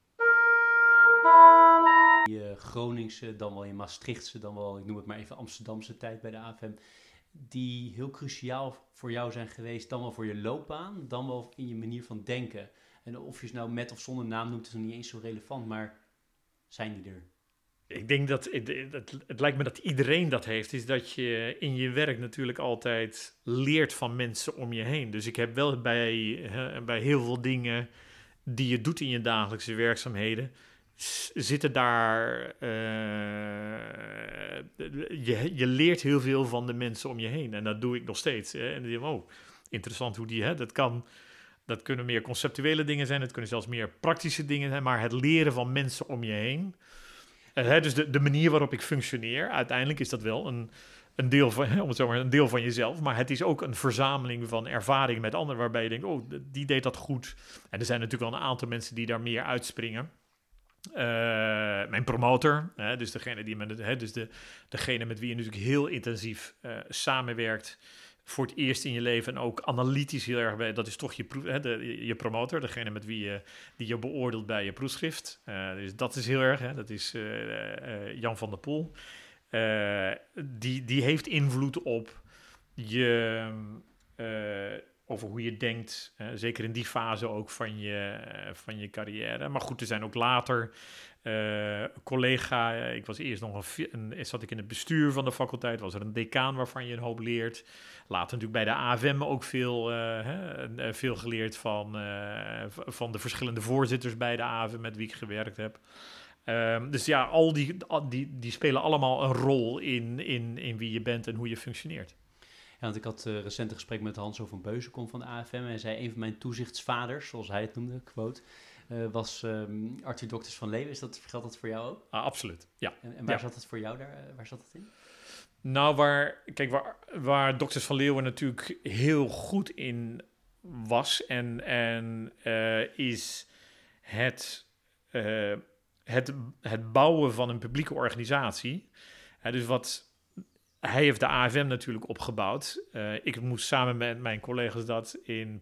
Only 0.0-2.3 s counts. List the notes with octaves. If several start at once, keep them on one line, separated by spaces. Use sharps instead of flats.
A#4
E4
A#5